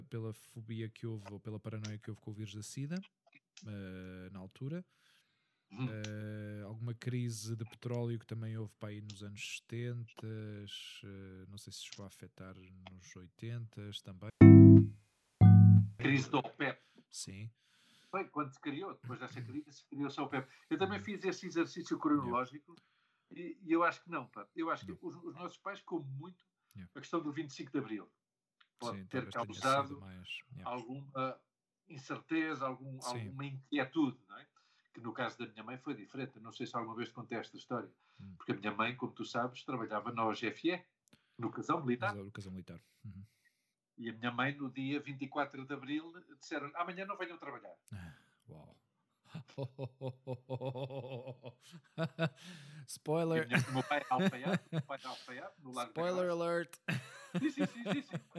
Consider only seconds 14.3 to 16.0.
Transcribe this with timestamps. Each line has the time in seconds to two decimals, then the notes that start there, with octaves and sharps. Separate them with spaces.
14.41 G#2 D#3 G3 C4 E4
15.41 G#2 F3 A3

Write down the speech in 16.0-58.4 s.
Crise do OPEP. Sim. Bem, quando se criou, depois dessa crise, criou-se o OPEP. Eu também uhum. fiz esse exercício cronológico yeah. e, e, eu acho que não, pá. Eu acho que os, os, nossos pais, como muito, yeah. a questão do 25 de Abril pode Sim, ter causado mais, yeah. alguma incerteza, algum, alguma inquietude, não é? Que no caso da minha mãe foi diferente. não sei se alguma vez te contei esta história, hum. porque a minha mãe, como tu sabes, trabalhava na OGFE, no casão militar. No casão militar. Uhum. E a minha mãe, no dia 24 de abril, disseram: amanhã não venham trabalhar. Uau. Spoiler. Minha, meu pai era alfaiate, meu pai era alfaiate no Largo Spoiler da Graça. alert. Sim, sim, sim, sim, sim.